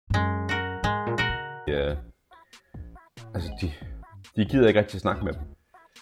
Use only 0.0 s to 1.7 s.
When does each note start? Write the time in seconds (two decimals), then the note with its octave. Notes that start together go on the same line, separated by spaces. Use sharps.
0.10 G#2
0.14 F#2 G#3
0.49 F#4 A#4
0.83 G#2 G#3
1.07 A#2
1.18 A#2 F#4 A#4
1.29 C#3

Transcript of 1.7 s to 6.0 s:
Øh, altså, de, de gider ikke rigtig snakke med dem.